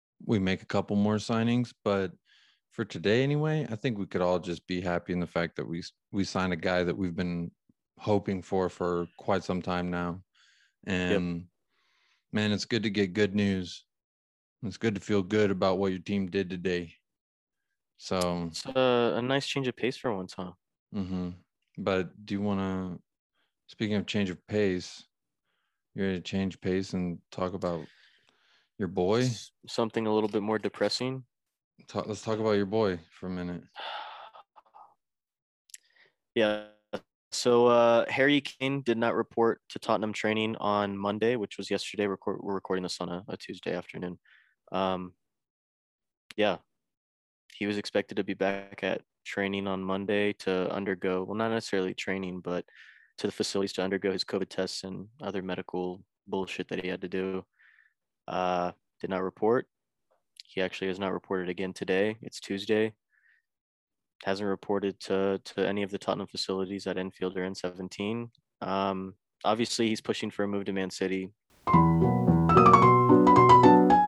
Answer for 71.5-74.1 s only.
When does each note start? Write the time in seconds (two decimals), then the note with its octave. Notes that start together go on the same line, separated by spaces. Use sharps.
71.67 C6
71.73 E2 B5
72.01 B2 F#3 A#3
72.28 E2
72.49 E6
72.55 B2 F#3 A#3 D#6
72.66 D6
72.73 C#6
72.82 B2 C6
73.09 F#3 B3 D4
73.27 B5
73.36 B2 C6
73.49 B5
73.63 F#3 B3 D4 A5
73.90 G#5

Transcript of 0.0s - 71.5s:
we make a couple more signings, but for today anyway, I think we could all just be happy in the fact that we we signed a guy that we've been hoping for for quite some time now. And yep. man, it's good to get good news. It's good to feel good about what your team did today. So it's a, a nice change of pace for once, huh? Mm-hmm. But do you want to? Speaking of change of pace, you're going to change pace and talk about your boy? Something a little bit more depressing. Talk, let's talk about your boy for a minute. Yeah. So uh, Harry Kane did not report to Tottenham training on Monday, which was yesterday. Record, we're recording this on a, a Tuesday afternoon. Um, yeah, he was expected to be back at training on Monday to undergo, well, not necessarily training, but to the facilities to undergo his COVID tests and other medical bullshit that he had to do. Uh, did not report. He actually has not reported again today. It's Tuesday. Hasn't reported to to any of the Tottenham facilities at Enfield or N17. Um, obviously, he's pushing for a move to Man City.